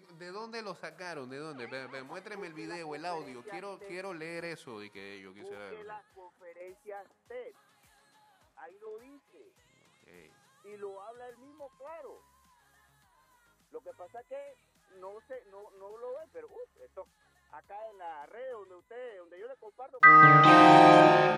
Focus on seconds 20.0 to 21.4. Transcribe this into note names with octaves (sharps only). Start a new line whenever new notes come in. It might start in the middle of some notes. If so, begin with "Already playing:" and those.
D#3 D#6 G6 B6
D3
F3 D#4 F#4 C5 G5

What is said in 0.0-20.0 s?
¿de dónde lo sacaron? ¿De dónde? Muéstreme el video, el audio. Quiero, quiero leer eso y que yo quisiera verlo. las conferencias TED. Ahí lo dice. Ok. Y lo habla él mismo, claro. Lo que pasa es que no se, no, no lo ve, pero uf, esto acá en la red donde usted, donde yo le comparto